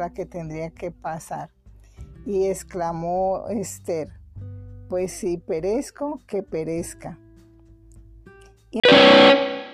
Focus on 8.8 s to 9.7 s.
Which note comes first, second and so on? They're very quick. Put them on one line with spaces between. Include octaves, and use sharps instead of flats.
B4 D5 C#4 C#5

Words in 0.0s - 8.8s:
la que tendría que pasar. Y exclamó Esther, pues si perezco, que perezca. Y